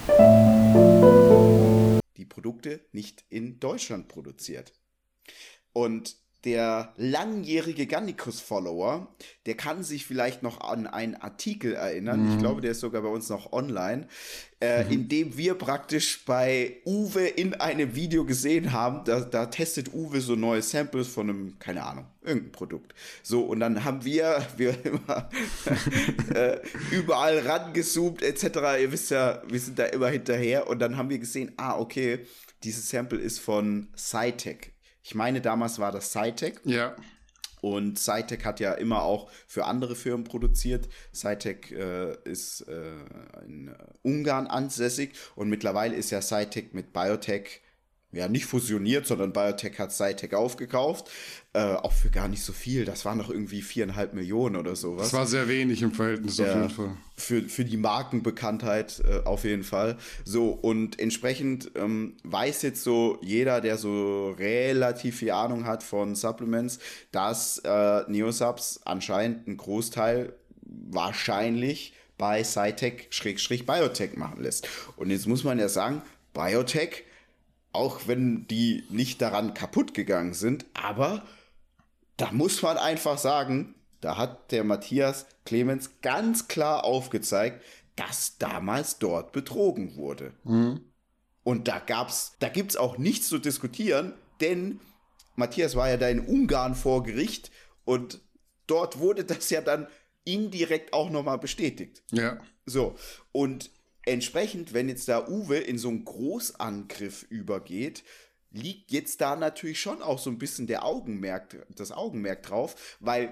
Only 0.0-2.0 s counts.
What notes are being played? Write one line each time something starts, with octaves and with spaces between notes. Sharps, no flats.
D5
A2 E5
A2
F3 D5
B3 B4
A2 A4
A2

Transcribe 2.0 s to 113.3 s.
die Produkte nicht in Deutschland produziert. Und der langjährige Gannikus-Follower, der kann sich vielleicht noch an einen Artikel erinnern. Mhm. Ich glaube, der ist sogar bei uns noch online, äh, mhm. in dem wir praktisch bei Uwe in einem Video gesehen haben, da, da testet Uwe so neue Samples von einem, keine Ahnung, irgendein Produkt. So, und dann haben wir, wir immer äh, überall rangezoomt, etc. Ihr wisst ja, wir sind da immer hinterher. Und dann haben wir gesehen, ah, okay, dieses Sample ist von Cytec. Ich meine, damals war das Cytec. Ja. Und Cytec hat ja immer auch für andere Firmen produziert. Cytec äh, ist äh, in Ungarn ansässig und mittlerweile ist ja Cytec mit Biotech ja nicht fusioniert, sondern Biotech hat Cytec aufgekauft. Äh, auch für gar nicht so viel. Das waren noch irgendwie viereinhalb Millionen oder sowas. Das war sehr wenig im Verhältnis ja, auf jeden Fall. Für, für die Markenbekanntheit äh, auf jeden Fall. So, und entsprechend ähm, weiß jetzt so jeder, der so relativ viel Ahnung hat von Supplements, dass äh, Neosubs anscheinend einen Großteil wahrscheinlich bei Cytec-Biotech machen lässt. Und jetzt muss man ja sagen, Biotech auch wenn die nicht daran kaputt gegangen sind, aber da muss man einfach sagen, da hat der Matthias Clemens ganz klar aufgezeigt, dass damals dort betrogen wurde. Mhm. Und da gab's, da gibt's auch nichts zu diskutieren, denn Matthias war ja da in Ungarn vor Gericht und dort wurde das ja dann indirekt auch nochmal bestätigt. Ja. So. Und entsprechend, wenn jetzt da Uwe in so einen Großangriff übergeht, liegt jetzt da natürlich schon auch so ein bisschen der Augenmerk, das Augenmerk drauf, weil